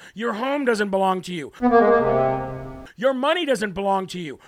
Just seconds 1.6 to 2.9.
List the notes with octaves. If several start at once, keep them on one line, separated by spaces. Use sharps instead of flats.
B3
A#3
G#3
A#3
C3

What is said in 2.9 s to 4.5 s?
Your money doesn't belong to you.